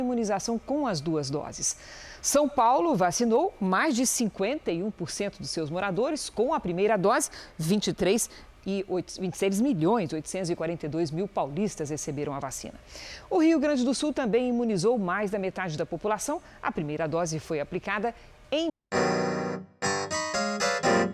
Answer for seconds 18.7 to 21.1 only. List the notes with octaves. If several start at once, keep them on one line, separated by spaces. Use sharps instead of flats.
G2 B2 D#3 F#3
G2 D3 G#5 A#5 C#6
D#4 D#5 B5 C#6
G#3 C#5 F5
G#4 A4 B4 C#5 D5 F5
F#2 A#2 F3 G3 G#3 C4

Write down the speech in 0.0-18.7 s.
imunização com as duas doses. São Paulo vacinou mais de 51% dos seus moradores com a primeira dose, 23 e 26 milhões 842 mil paulistas receberam a vacina. O Rio Grande do Sul também imunizou mais da metade da população. A primeira dose foi aplicada em